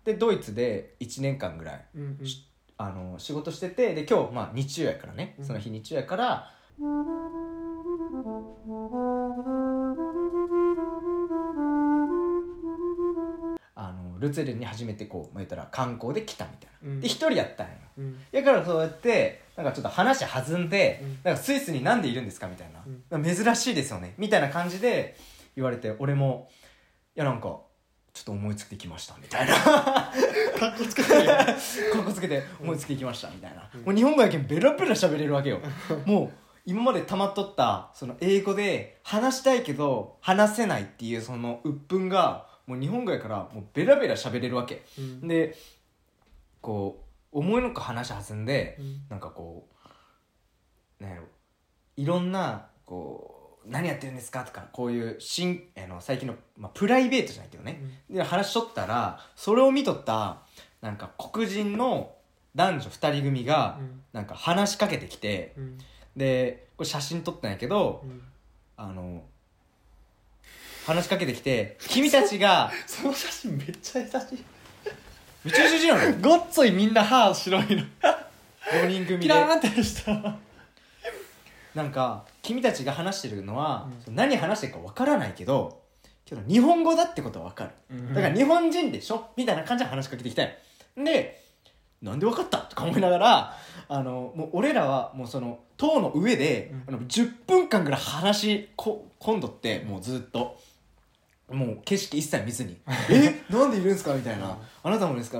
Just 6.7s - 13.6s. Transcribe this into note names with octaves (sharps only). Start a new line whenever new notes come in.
D4
E4
E4
F4
E4
C4
A3
A3
B3
B3
C4
E4
F4
F4
F4
E4
F4
E4
D4
F4
E4
F4
F4
E4
E4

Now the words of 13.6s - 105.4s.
あの、ルツェルンに初めてこう、まあ、言ったら観光で来たみたいな。うんで、一人やったんよ。うんだからそうやって、なんかちょっと話弾んで、うんなんかスイスになんでいるんですかみたいな、珍しいですよね。みたいな感じで言われて、俺も、いやなんか、ちょっと思いつきてきました、みたいな。かっこつけて かっこつけて思いつきてきました、みたいな。もう日本語やけんベラベラ喋れるわけよ。もう、今まで溜まっとった、その英語で話したいけど、話せないっていうその鬱憤が、もう日本語やから、もうベラベラ喋れるわけ。うん。で、こう、思いのほか話弾んで、うん。なんかこう、なんやろ、いろんな、こう、何やってるんですかとか、こういう、新、あの、最近の、まあ、プライベートじゃないけどね、で、話しとったら、それを見とった、なんか黒人の男女二人組がうん、なんか話しかけてきて、うんで、これ写真撮ったんやけど、うんあの、話しかけてきて、君たちが、 その写真めっちゃ優しい 宇宙主人なのごっついみんな歯白いの ?5 人組で。キラーンってしたなんか、君たちが話してるのは、うんその何話してるかわからないけど、けど日本語だってことはわかる。うんだから日本人でしょ？みたいな感じで話しかけてきたよ。で、なんでわかった？とか思いながら、あの、もう俺らはもうその、塔の上で、うんあの10分間ぐらい話こ、今度って、もうずっと、もう景色一切見ずに、え？なんでいるんですか？みたいな、うんあなたもですか？